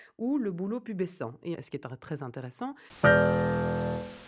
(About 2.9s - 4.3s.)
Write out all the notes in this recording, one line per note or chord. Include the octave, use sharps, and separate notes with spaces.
E1 D5 F6 G6 A#6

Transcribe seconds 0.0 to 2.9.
ou le bouleau pubescent. Et ce qui est très intéressant,